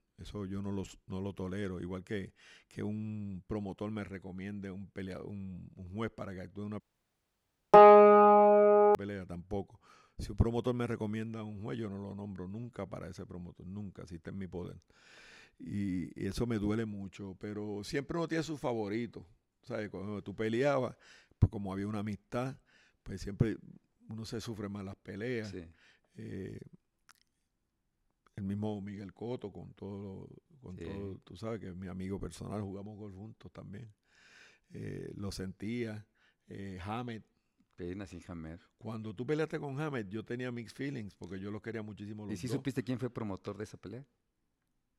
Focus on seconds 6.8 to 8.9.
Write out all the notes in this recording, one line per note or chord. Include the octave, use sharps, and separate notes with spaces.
G#3